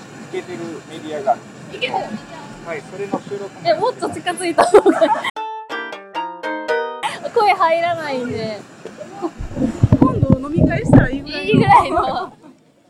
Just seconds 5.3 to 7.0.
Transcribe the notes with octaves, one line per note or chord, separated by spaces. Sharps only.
A4
D3 A#3 E4 G4
G3
F3 E4 A#5
A3 D#4 C5
B3 G4 A#4 D#5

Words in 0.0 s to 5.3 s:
イケてるメディアがあるいけてるはい、それの収録え、もっと近づいた方が